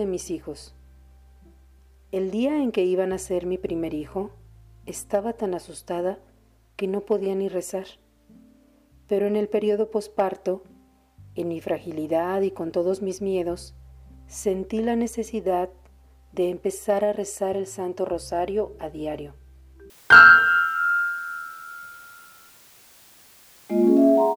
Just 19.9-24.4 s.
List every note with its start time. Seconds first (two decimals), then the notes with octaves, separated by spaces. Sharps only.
20.10 E6 F6 G6
23.70 G#3 A#3 F4 D#5
23.83 C#4 G#4
23.97 G#4 E5
24.15 F#5 A#5 C6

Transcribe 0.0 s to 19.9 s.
de mis hijos. El día en que iba a nacer mi primer hijo, estaba tan asustada que no podía ni rezar. Pero en el periodo posparto, en mi fragilidad y con todos mis miedos, sentí la necesidad de empezar a rezar el Santo Rosario a diario.